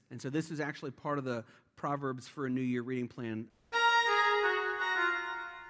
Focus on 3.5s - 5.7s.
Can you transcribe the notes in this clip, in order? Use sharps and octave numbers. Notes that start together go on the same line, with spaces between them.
A#4 A#5
G#4
F#4
F#4 A#5
F4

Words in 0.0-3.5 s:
And so this is actually part of the Proverbs for a New Year reading plan